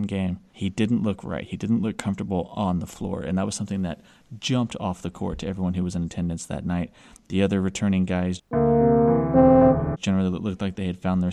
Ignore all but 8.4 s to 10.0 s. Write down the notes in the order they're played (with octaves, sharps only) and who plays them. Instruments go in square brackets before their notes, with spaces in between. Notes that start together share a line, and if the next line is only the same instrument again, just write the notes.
[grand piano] D2 [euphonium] A#3
[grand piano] C3
E3
[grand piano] E1 [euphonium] C4
[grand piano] D2